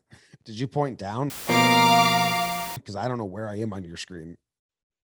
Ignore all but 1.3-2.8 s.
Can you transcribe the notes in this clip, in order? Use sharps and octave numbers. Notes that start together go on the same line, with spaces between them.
B2 F3 A#3 F5 A#5 D6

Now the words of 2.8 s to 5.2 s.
Because I don't know where I am on your screen.